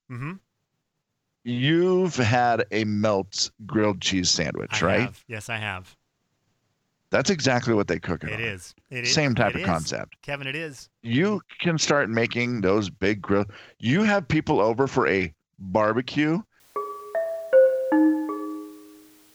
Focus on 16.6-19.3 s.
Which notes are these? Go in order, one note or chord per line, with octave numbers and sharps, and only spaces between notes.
G#4
E5
C5
D#4
G#4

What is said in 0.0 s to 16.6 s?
mm-hmm. you've had a Melts grilled cheese sandwich, I right? have. Yes, I have. That's exactly what they cook it. It on. is. It is. Same type It of is. concept. Kevin. It is. You can start making those big grill. You have people over for a barbecue,